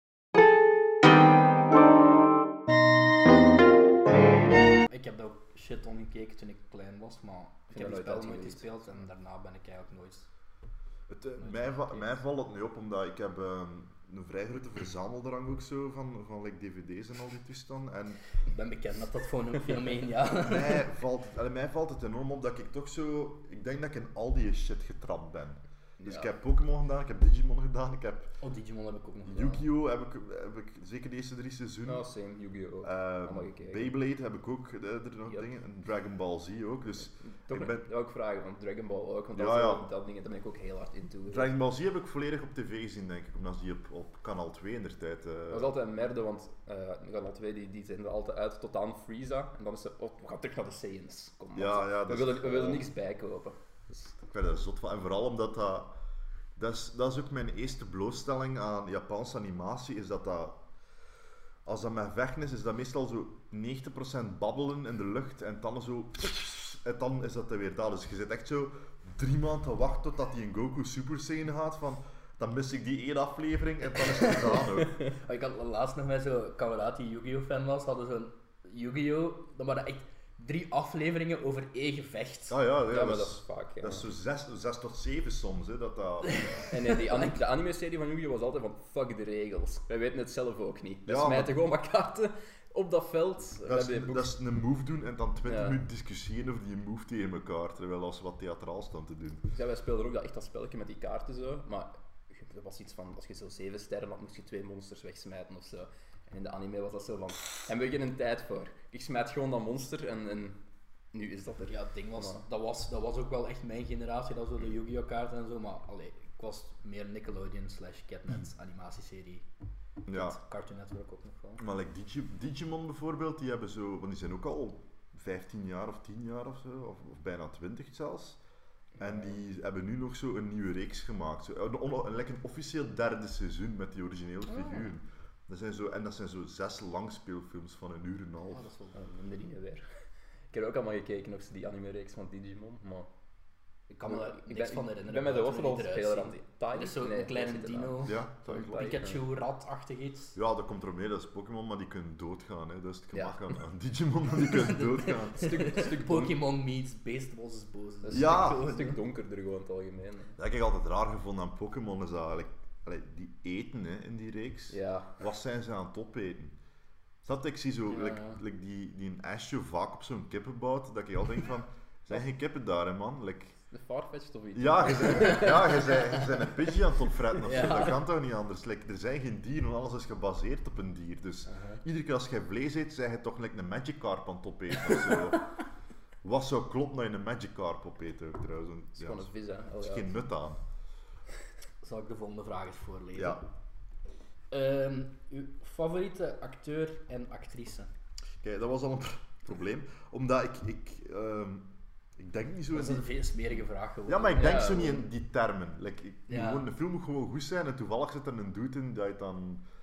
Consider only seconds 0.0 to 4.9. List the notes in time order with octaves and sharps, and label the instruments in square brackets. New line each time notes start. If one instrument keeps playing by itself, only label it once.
[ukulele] G#4 A4
[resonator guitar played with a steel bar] D#3 G3 C4 [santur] B3 G4
[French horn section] D4 D#4 [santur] A4 C5 D5
[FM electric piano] B2 [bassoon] D#4 [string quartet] C6 A#6
[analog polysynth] E2 B3 [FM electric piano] C4 G4
[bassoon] F#2 [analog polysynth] F4
[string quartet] D2 A2 G3 [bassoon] G#3 [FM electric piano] G#4 C5
[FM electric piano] A1 [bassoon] D#3 [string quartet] A#3 F#5 A#5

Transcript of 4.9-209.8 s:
Ik heb daar ook shit om gekeken toen ik klein was, maar ik heb die nooit spel nooit gespeeld en daarna ben ik eigenlijk nooit... Het, eh, mij, va- gekeken. mij valt het nu op, omdat ik heb ehm, een vrij grote verzameldrang ook zo van, van like, dvd's en al die toestanden. En Ik ben bekend met dat gewoon een fenomeen, ja. mij, valt het, allee, mij valt het enorm op dat ik toch zo... Ik denk dat ik in al die shit getrapt ben. Dus Ja. ik heb Pokémon gedaan, ik heb Digimon gedaan, ik heb Oh, Digimon heb ik ook nog gedaan. Yu-Gi-Oh! Heb ik, heb ik zeker de eerste drie seizoenen. Oh, same, Yu-Gi-Oh! ook. Ehm. Beyblade heb ik ook, eh, er nog Yep. dingen. En Dragon Ball Z ook. Dus Toch ik ben... ook vragen van Dragon Ball ook, want dat, Ja, is ja. wel- dat ding, daar ben ik ook heel hard into. Dragon Ball Z heb ik volledig op tv gezien, denk ik. Omdat die op, op kanaal 2 in der tijd. eh, Dat was altijd een merde, want uh, Kanaal 2 die, die zenden er altijd uit tot aan Frieza. En dan is ze, oh, we gaan terug naar de Saiyans. Kom, Ja, ja, we, willen, is- we willen niks bijkopen. Dus, Ik ben er zot van. En vooral omdat dat... Dat is, dat is ook mijn eerste blootstelling aan Japanse animatie, is dat dat... Als dat met vechten is, is dat meestal zo 90% babbelen in de lucht en dan zo... En dan is dat er weer daar. Dus je zit echt zo drie maanden te wachten totdat die een Goku Super Saiyan gaat van... Dan mis ik die één aflevering en dan is het gedaan. Oh, Ik had laatst nog met zo'n kameraad die Yu-Gi-Oh fan was, hadden zo'n Yu-Gi-Oh! Dan waren echt drie afleveringen over één gevecht. Ah ja, ja, ja, maar dat, dat is, vaak. Ja. dat is zo zes, zes tot zeven soms. Hè, dat dat... En nee, die ani- de anime-serie van Yu-Gi-Oh! was altijd van fuck de regels. Wij weten het zelf ook niet. We Ja, smijten maar- gewoon maar kaarten op dat veld. Dat is, een boek- dat is een move doen en dan 20 Ja. minuten discussiëren over die move tegen elkaar, terwijl als ze wat theatraal staan te doen. Ja, wij speelden ook dat, echt dat spelletje met die kaarten zo, maar dat was iets van, als je zo zeven sterren had, moest je twee monsters wegsmijten of zo. En in de anime was dat zo van, hebben we geen tijd voor. Ik smijt gewoon dat monster en, en nu is dat er. Ja, het ding was, Maar- dat was, dat was ook wel echt mijn generatie, dat zo de Yu-Gi-Oh! kaarten en zo, maar allee, ik was meer Nickelodeon slash Catnet animatieserie. Ja. Cartoon Network ook nog wel. Maar like Digi- Digimon bijvoorbeeld, die hebben zo, want die zijn ook al 15 jaar of 10 jaar of zo, of, of bijna 20 zelfs. En die hebben nu nog zo een nieuwe reeks gemaakt. Zo, een, een, een officieel derde seizoen met die originele Ah. figuren. Dat zijn zo, en dat zijn zo zes langspeelfilms van een uur en een half. Ah, dat is wel Ja, minder dingen weer. Ik heb ook allemaal gekeken, ook zo die anime-reeks van Digimon, maar... Ik kan me daar ik niks ben, van Ik herinneren. ben met de buiten hoe hoofdrol die heel eruit rand. ziet. Taai? Dat is zo'n Nee, kleine het dino. Ja. Pikachu-rat-achtig iets. Ja, dat komt er mee, dat is Pokémon, maar die kunnen doodgaan. Hè. Dat is het Ja. gemak aan, aan Digimon, dat die kunnen doodgaan. Een stuk, een Pokémon meets Beast Boss is boos. dat is Ja. een stuk, een donkerder gewoon in het algemeen. Dat heb ik altijd raar gevonden aan Pokémon, is dat like, allee, die eten hè, in die reeks. Ja, Wat zijn ze aan het opeten? Dat ik zie zo, Ja, like, ja. like die, die een Ashjo vaak op zo'n kippenbout, dat ik altijd denk van, zijn geen kippen daar hè man? Like, de Farfetch'd of iets. ja, je ja, je bent een Pidgey aan het opfretten of zo, dat kan toch niet anders? Like, er zijn geen dieren, alles is gebaseerd op een dier, dus iedere keer als je vlees eet, zijn je toch like, een Magikarp aan het opeten of zo. Wat zou kloppen dat je een Magikarp opeet ook trouwens? Het is Ja, gewoon een vis, hè. is Oh, geen nut aan. Zal ik de volgende vraag eens voorlezen? Ja. Ehm, uw favoriete acteur en actrice? Kijk, dat was al een probleem, omdat ik, ik, ehm, ik denk niet zo Dat is die een veel smerige vraag geworden. Ja, maar ik denk Ja, zo niet in die termen. Like, ik, Ja. gewoon, de film moet gewoon goed zijn en toevallig zit er een dude in dat je dan...